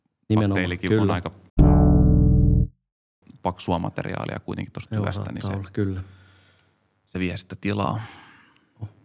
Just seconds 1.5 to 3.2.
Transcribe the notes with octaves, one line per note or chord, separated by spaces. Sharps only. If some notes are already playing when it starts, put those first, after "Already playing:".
E1 B1 D3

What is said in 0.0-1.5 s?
bakteilikin on aika